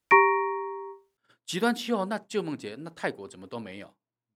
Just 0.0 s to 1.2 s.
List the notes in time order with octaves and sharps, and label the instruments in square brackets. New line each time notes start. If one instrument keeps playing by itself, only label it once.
[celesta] G4 A#5 C#6 A#6 D7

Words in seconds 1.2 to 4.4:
极端气候，那旧梦姐，那泰国怎么都没有？